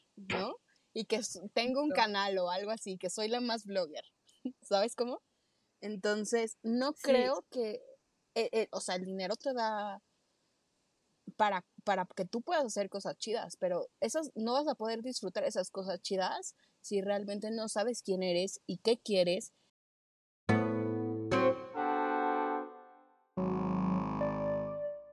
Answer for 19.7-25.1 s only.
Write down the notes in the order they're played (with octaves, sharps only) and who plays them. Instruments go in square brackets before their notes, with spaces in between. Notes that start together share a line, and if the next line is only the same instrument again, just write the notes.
[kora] A2 [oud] B3
[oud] F#3 C4
[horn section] B3 D4 F#4 G4 A4 C5
[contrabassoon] G#1 [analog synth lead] F#3
[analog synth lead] D5